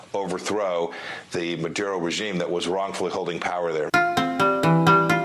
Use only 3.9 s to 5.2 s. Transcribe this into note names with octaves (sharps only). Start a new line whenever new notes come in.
F4
C4
G3
E3
G3
F4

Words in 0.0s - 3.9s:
overthrow the Maduro regime that was wrongfully holding power there.